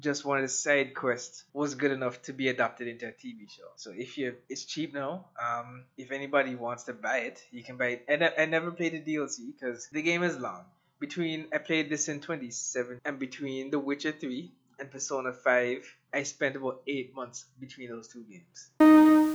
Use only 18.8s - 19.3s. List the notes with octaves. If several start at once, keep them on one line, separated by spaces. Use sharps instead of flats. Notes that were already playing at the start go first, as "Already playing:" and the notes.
Already playing: D#4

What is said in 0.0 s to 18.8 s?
Just one of the side quests was good enough to be adapted into a TV show. So if you, it's cheap now. Um, if anybody wants to buy it, you can buy it. And I, I never played the DLC because the game is long. Between I played this in 27, and between The Witcher Three and Persona 5, I spent about eight months between those two games.